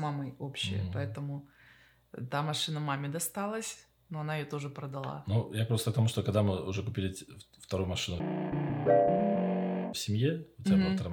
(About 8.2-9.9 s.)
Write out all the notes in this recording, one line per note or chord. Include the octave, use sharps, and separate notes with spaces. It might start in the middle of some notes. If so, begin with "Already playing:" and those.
Already playing: D#3 F#3
D3 F3
A#2 D3
B2 D#3 G#4 B4 D5 F5
D#3 F#3
F3 G#3
F#3 A#3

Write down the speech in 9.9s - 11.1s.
в семье, у тебя mm-hmm. была вторая